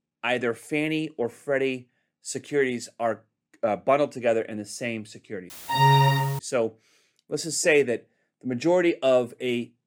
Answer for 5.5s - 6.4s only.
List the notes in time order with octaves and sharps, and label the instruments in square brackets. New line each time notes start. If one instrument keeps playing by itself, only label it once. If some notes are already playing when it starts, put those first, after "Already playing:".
[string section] C#3 [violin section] A#5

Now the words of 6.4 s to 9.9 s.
So let's just say that the majority of a